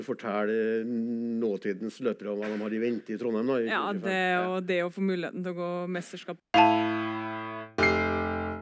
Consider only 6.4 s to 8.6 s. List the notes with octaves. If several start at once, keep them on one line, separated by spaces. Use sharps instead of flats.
A2 E4 F5 A5 D#7 F7
F1 G4 C7